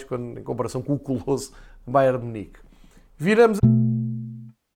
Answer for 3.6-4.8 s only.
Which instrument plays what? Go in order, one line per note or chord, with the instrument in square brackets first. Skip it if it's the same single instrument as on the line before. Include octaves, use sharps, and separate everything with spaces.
[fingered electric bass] B2 A3